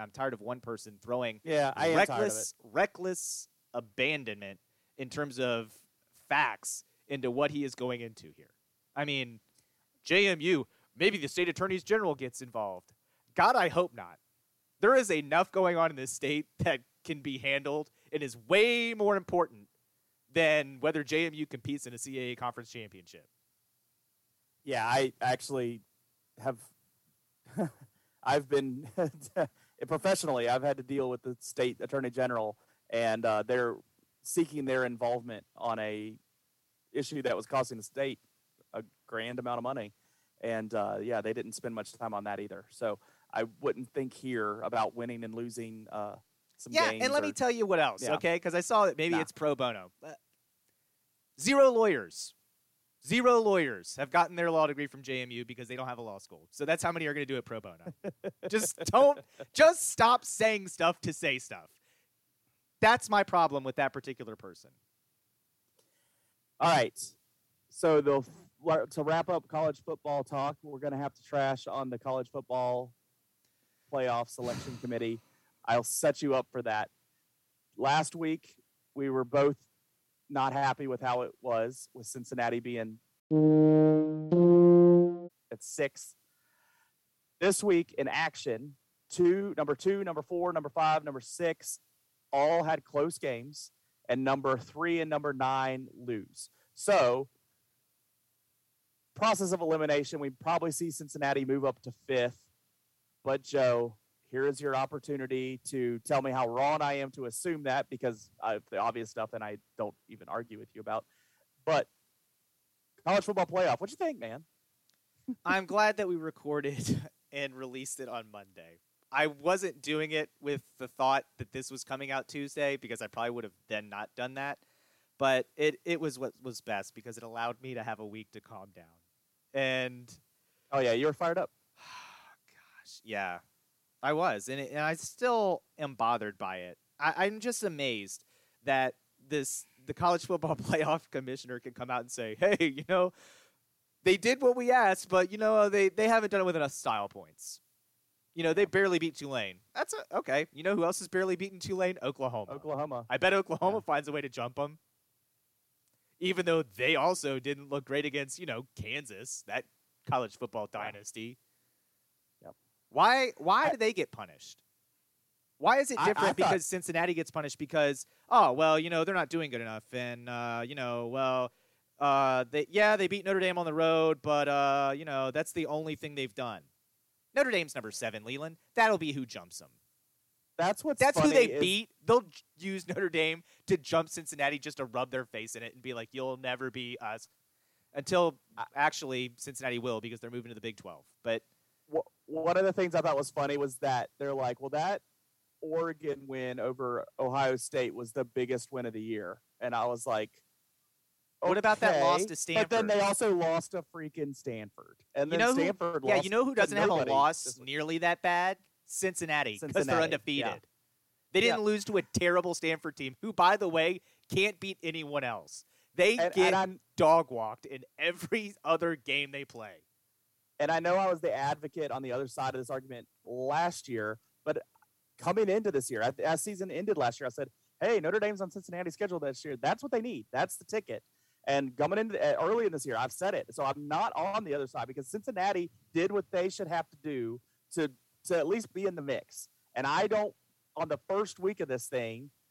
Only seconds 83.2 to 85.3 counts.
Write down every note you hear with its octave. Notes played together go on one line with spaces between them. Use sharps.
D#3
F3